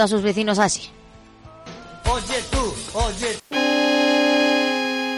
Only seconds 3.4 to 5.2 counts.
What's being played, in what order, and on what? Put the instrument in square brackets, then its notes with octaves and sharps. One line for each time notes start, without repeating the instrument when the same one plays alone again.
[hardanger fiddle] C4 G#4 [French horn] D4 [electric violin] G#5